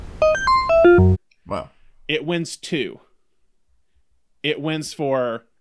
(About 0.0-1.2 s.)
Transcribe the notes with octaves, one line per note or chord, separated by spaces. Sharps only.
D#5
G6
C6
E5
F4
F#2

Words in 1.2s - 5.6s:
wow It wins two. It wins for